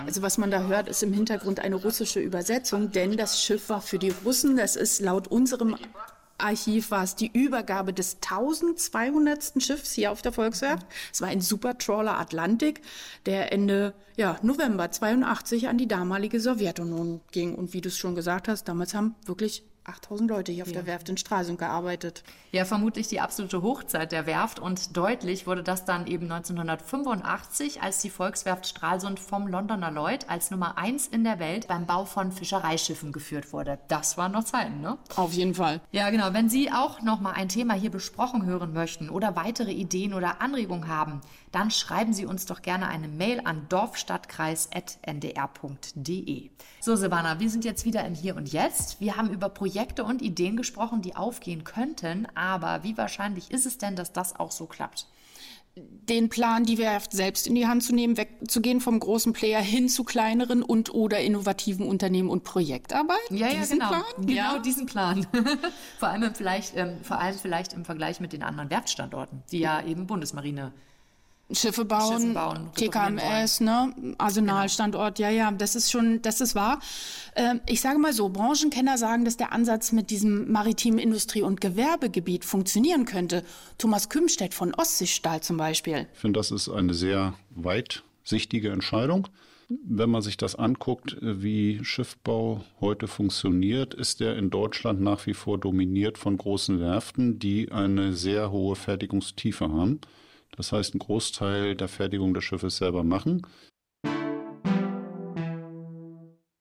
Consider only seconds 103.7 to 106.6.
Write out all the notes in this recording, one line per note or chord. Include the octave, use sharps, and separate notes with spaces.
D3 A3 E4
F3 G3 B3
E3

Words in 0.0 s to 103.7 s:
Also was man da hört, ist im Hintergrund eine russische Übersetzung, denn das Schiff war für die Russen. Das ist laut unserem Archiv war es die Übergabe des 1200. Schiffs hier auf der Volkswerft. Es war ein Supertrawler Atlantik, der Ende ja, November 82 an die damalige Sowjetunion ging. Und wie du es schon gesagt hast, damals haben wirklich 8000 Leute hier auf ja. der Werft in Stralsund gearbeitet. Ja, vermutlich die absolute Hochzeit der Werft und deutlich wurde das dann eben 1985, als die Volkswerft Stralsund vom Londoner Lloyd als Nummer eins in der Welt beim Bau von Fischereischiffen geführt wurde. Das waren noch Zeiten, ne? Auf jeden Fall. Ja, genau. Wenn Sie auch noch mal ein Thema hier besprochen hören möchten oder weitere Ideen oder Anregungen haben, dann schreiben Sie uns doch gerne eine Mail an dorfstadtkreis.ndr.de. So, Silvana, wir sind jetzt wieder im Hier und Jetzt. Wir haben über Projekte und Ideen gesprochen, die aufgehen könnten. Aber wie wahrscheinlich ist es denn, dass das auch so klappt? den Plan, die Werft selbst in die Hand zu nehmen, wegzugehen vom großen Player hin zu kleineren und oder innovativen Unternehmen und Projektarbeit? Ja, ja, genau. Plan? Genau ja. diesen Plan. vor allem vielleicht, ähm, vor allem vielleicht im Vergleich mit den anderen Werftstandorten, die ja eben Bundesmarine Schiffe bauen, Schiffe bauen TKMS, ne, Arsenalstandort, genau. ja, ja, das ist schon, das ist wahr. Ähm, ich sage mal so, Branchenkenner sagen, dass der Ansatz mit diesem maritimen Industrie- und Gewerbegebiet funktionieren könnte. Thomas Kümstedt von Ostseestahl zum Beispiel. Ich finde, das ist eine sehr weitsichtige Entscheidung. Wenn man sich das anguckt, wie Schiffbau heute funktioniert, ist er in Deutschland nach wie vor dominiert von großen Werften, die eine sehr hohe Fertigungstiefe haben. Das heißt, einen Großteil der Fertigung des Schiffes selber machen